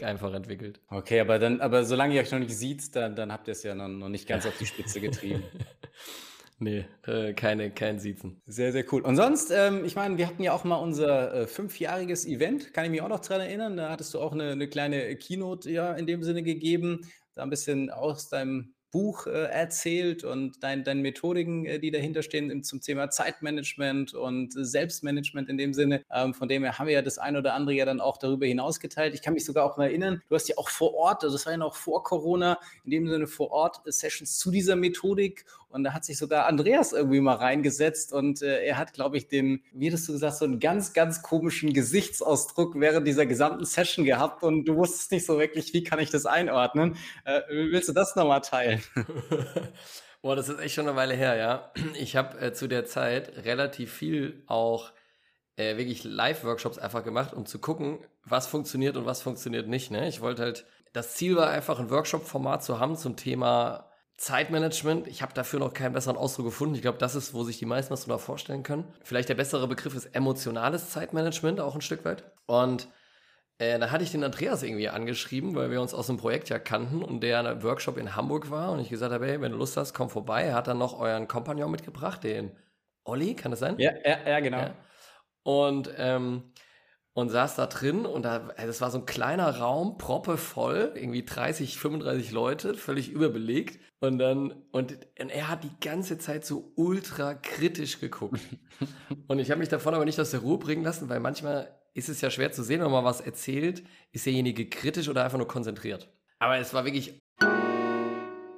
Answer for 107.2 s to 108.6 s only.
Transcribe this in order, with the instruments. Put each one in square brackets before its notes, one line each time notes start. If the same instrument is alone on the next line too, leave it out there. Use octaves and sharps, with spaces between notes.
[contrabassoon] A#2 [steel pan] G#3 E4 G4 [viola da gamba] D#4 F#4 [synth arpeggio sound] F#6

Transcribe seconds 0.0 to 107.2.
einfach entwickelt. Okay, aber dann, aber solange ihr euch noch nicht sieht, dann, dann habt ihr es ja noch, noch nicht ganz auf die Spitze getrieben. Nee, äh, keine, kein Siezen. Sehr, sehr cool. Und sonst, ähm, ich meine, wir hatten ja auch mal unser äh, fünfjähriges Event, kann ich mich auch noch dran erinnern. Da hattest du auch eine, eine kleine Keynote ja in dem Sinne gegeben, da ein bisschen aus deinem Buch äh, erzählt und dein, deine Methodiken, äh, die dahinter stehen zum Thema Zeitmanagement und Selbstmanagement in dem Sinne. Ähm, von dem her haben wir ja das ein oder andere ja dann auch darüber hinaus geteilt. Ich kann mich sogar auch mal erinnern, du hast ja auch vor Ort, also das war ja noch vor Corona, in dem Sinne vor Ort Sessions zu dieser Methodik und da hat sich sogar Andreas irgendwie mal reingesetzt und äh, er hat, glaube ich, den, wie hättest du gesagt, so einen ganz, ganz komischen Gesichtsausdruck während dieser gesamten Session gehabt und du wusstest nicht so wirklich, wie kann ich das einordnen. Äh, willst du das nochmal teilen? Boah, das ist echt schon eine Weile her, ja. Ich habe äh, zu der Zeit relativ viel auch äh, wirklich Live-Workshops einfach gemacht, um zu gucken, was funktioniert und was funktioniert nicht. Ne? Ich wollte halt, das Ziel war einfach ein Workshop-Format zu haben zum Thema Zeitmanagement. Ich habe dafür noch keinen besseren Ausdruck gefunden. Ich glaube, das ist, wo sich die meisten was drunter vorstellen können. Vielleicht der bessere Begriff ist emotionales Zeitmanagement, auch ein Stück weit. Und äh, da hatte ich den Andreas irgendwie angeschrieben, weil wir uns aus dem Projekt ja kannten und der in einem Workshop in Hamburg war und ich gesagt habe, hey, wenn du Lust hast, komm vorbei. Er hat dann noch euren Kompagnon mitgebracht, den Olli, kann das sein? Ja, ja, ja genau. Ja. Und ähm, und saß da drin und da, das war so ein kleiner Raum, proppe voll, irgendwie 30, 35 Leute, völlig überbelegt. Und dann, und, und er hat die ganze Zeit so ultra kritisch geguckt. und ich habe mich davon aber nicht aus der Ruhe bringen lassen, weil manchmal ist es ja schwer zu sehen, wenn man was erzählt, ist derjenige kritisch oder einfach nur konzentriert. Aber es war wirklich